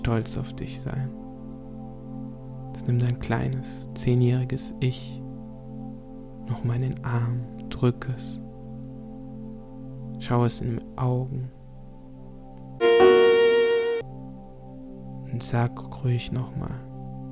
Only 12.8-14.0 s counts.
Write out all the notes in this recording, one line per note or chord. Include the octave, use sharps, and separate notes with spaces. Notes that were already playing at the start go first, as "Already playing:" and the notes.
Already playing: F4 A#4
F#4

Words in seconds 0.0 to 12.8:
stolz auf dich sein. Jetzt nimm dein kleines, zehnjähriges Ich nochmal in den Arm, drück es. Schau es in den Augen